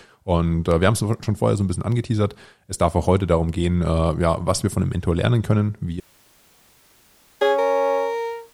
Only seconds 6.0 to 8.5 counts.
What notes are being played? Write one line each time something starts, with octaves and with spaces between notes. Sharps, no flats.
C#4 G#4
A#4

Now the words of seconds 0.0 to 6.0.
Und äh, wir haben es schon vorher so ein bisschen angeteasert. Es darf auch heute darum gehen, ja, was wir von einem Mentor lernen können, wie